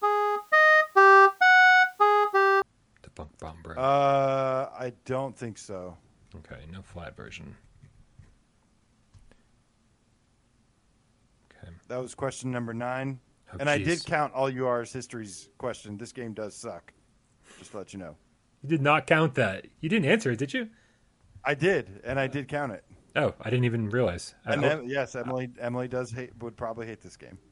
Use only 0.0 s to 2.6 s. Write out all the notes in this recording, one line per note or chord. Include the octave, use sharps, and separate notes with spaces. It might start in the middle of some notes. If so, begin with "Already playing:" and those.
G#4
D#5
G4
F#5
G#4
G4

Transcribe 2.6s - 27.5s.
The Funk Bomb Bro. Uh, I don't think so. okay, no flat version. Okay. That was question number nine. Oh, and I did count all UR's histories question. This game does suck. Just to let you know. You did not count that. You didn't answer it, did you? I did, and I did count it. Oh, I didn't even realize. I- And oh, em- yes, Emily Emily does hate would probably hate this game.